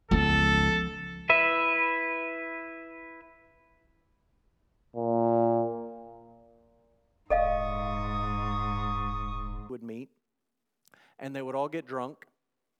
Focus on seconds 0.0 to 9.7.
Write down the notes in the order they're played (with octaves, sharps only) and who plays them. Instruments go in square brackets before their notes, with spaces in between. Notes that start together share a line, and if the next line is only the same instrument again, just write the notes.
[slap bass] C#2 [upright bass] F3 B3 [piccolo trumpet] A4
[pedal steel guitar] E4 B4 E5
[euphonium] A#2
[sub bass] D#1 [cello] G#2 [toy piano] A4 D#5 F5 [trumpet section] C#6 D#6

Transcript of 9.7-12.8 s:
would meet, and they would all get drunk,